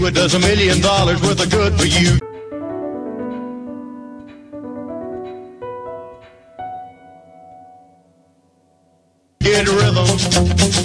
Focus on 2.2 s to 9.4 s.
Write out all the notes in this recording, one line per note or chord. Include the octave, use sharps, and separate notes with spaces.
A4
D4
E4
F#4
D4
B3
A3
B3
D4
D4
B3
D4
E4
F#4
F#4
B4
E5
F#5